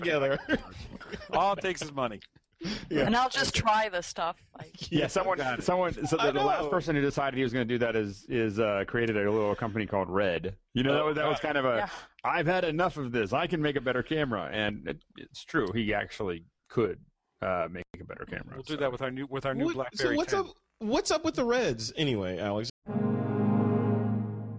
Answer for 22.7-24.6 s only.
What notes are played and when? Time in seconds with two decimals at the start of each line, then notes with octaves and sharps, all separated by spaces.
22.89 A2 C3 D#3 G#3 A#3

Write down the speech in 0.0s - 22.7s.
together. All it takes is money. And I'll just try the stuff. Like, Yeah, someone, someone. So the, the last person who decided he was going to do that is is uh, created a little company called Red. You know, that was that was kind of a. Yeah. have had enough of this. I can make a better camera, and it, it's true. He actually could uh, make a better camera. We'll do that with our new with our new What- BlackBerry. so what's 10. up? What's up with the Reds anyway, Alex?